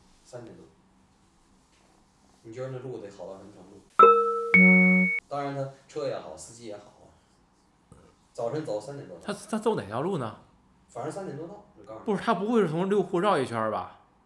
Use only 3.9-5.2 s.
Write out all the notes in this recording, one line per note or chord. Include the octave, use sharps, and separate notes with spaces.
A#4 E6
F#3 C#7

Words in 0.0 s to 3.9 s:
三点多。你觉得那路得好到什么程度？